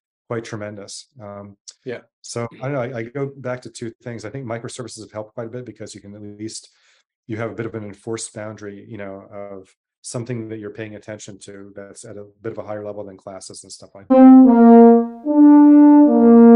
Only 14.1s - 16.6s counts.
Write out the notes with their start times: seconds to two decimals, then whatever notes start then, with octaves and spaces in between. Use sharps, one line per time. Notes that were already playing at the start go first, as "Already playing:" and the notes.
Already playing: C4
14.45 A#3
15.26 D4
16.07 A#3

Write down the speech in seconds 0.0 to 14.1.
quite tremendous. Um Yeah. so I don't know, I, I go back to two things. I think microservices have helped quite a bit because you can at least you have a bit of an enforced boundary, you know, of something that you're paying attention to that's at a bit of a higher level than classes and stuff like